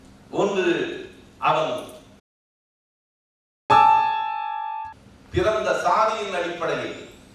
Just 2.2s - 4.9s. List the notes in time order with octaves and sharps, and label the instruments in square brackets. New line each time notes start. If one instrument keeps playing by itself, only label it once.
[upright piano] G#5 A5 D6 E6